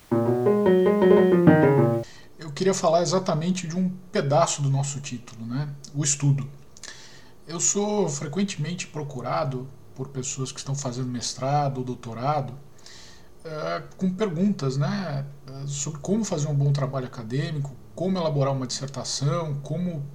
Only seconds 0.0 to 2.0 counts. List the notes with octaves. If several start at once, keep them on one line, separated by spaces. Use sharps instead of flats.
A#2
B2
G#3
F#3
G#3
F#3
G#3
F#3
F3
D#3
C#3
A#2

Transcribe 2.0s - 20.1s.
eu queria falar exatamente de um pedaço do nosso título, né? O estudo. Eu sou frequentemente procurado por pessoas que estão fazendo mestrado ou doutorado uh, com perguntas né, eh, sobre como fazer um bom trabalho acadêmico, como elaborar uma dissertação, como